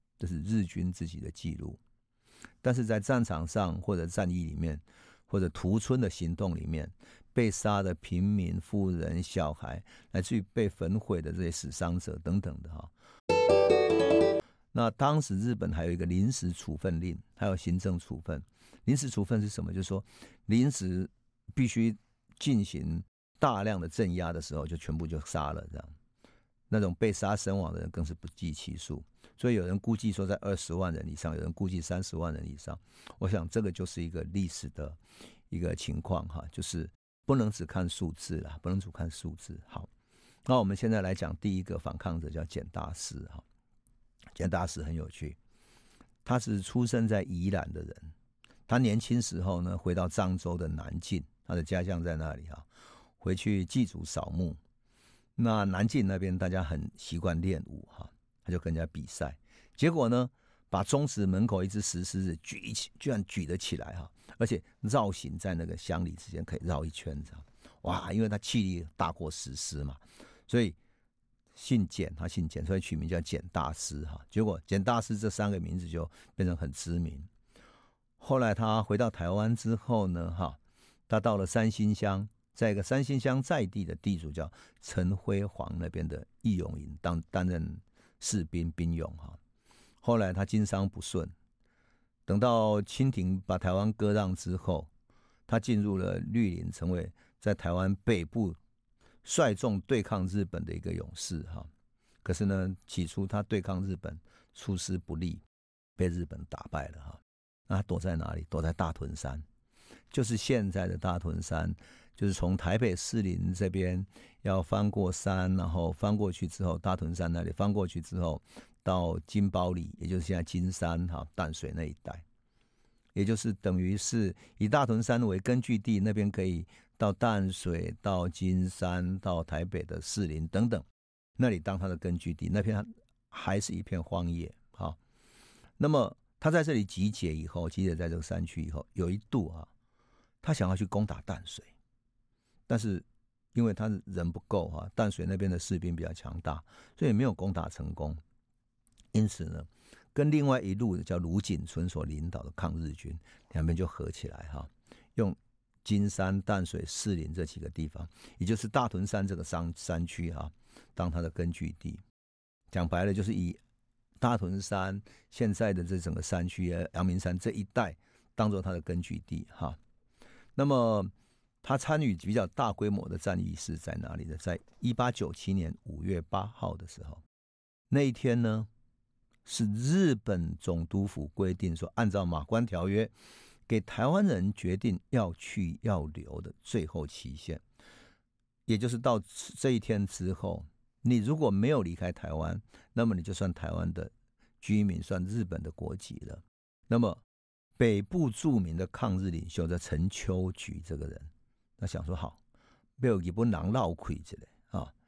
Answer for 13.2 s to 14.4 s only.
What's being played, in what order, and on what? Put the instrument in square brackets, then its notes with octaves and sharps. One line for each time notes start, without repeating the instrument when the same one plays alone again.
[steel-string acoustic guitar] A4 [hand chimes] B4
[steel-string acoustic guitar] G4 [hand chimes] D5
[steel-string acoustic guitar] F#4 [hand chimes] A4
[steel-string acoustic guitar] E4 [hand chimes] A4
[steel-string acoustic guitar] C#4
[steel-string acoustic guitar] E4 [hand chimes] D5
[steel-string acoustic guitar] G4